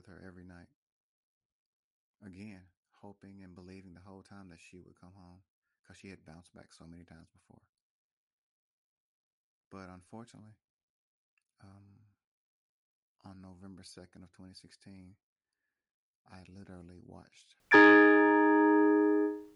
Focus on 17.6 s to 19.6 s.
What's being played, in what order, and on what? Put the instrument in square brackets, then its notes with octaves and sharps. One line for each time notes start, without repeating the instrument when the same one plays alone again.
[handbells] D#4 G#4 A#5 G#6 A6 D7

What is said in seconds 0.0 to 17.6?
her every night. Again, hoping and believing the whole time that she would come home because she had bounced back so many times before. But unfortunately, um, on November 2nd of 2016, I literally watched